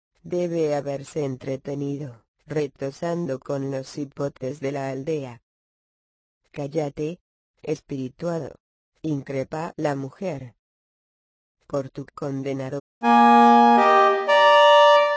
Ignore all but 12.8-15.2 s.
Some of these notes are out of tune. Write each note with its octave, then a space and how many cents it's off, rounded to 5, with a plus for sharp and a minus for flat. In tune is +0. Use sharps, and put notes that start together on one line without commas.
A#3 +20 G#5 +0
G4 +0 D#5 +0
D5 -5 A#5 +0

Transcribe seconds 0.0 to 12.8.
Debe haberse entretenido retosando con los hipotes de la aldea. Cállate, espirituado. Increpa la mujer. Por tu condenado